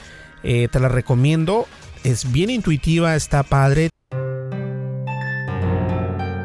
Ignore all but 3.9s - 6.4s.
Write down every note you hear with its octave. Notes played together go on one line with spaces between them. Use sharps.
C3
G3
A5
A6
F#2
A#1
A3
G5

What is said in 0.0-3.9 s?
Eh, te la recomiendo. Es bien intuitiva, está padre.